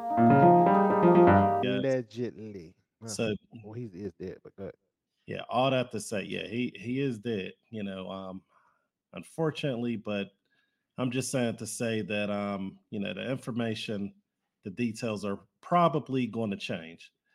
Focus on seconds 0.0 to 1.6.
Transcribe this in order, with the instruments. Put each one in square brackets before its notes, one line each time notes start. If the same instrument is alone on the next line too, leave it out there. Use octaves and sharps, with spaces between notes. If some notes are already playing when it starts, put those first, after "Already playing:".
Already playing: [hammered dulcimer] A#3
D#4
[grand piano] A#2
[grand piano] C#3 [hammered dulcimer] A#3
[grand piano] F3 [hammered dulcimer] D#4
[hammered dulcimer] G#4
[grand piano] G3
[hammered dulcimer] D#4
[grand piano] G3 [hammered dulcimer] G4
[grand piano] F3
[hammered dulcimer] A#3
[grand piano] F3
[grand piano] G2 [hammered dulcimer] G4
[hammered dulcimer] G3